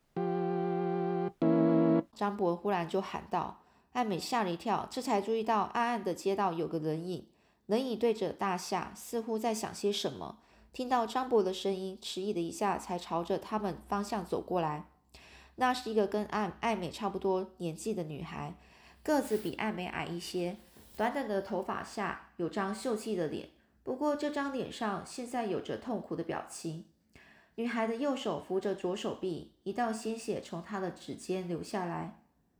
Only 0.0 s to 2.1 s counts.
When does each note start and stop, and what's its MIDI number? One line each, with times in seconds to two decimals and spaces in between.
0.17 1.28 53
0.17 1.28 67
1.42 1.99 52
1.42 1.99 58
1.42 1.99 61
1.42 1.99 64